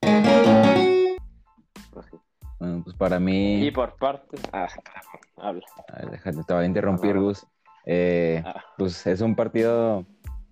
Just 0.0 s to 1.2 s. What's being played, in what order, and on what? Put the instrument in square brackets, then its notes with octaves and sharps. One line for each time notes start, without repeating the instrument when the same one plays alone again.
[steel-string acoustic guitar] D#3 G#3
A#3 C#4 A#4
D#2 A2 C#4
F#3 C#4
F#4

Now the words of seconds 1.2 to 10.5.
Pues bueno, pues para mí... Y por parte... Ah, habla. A ver, déjate, te voy a interrumpir, Gus. Eh, ah. Pues es un partido,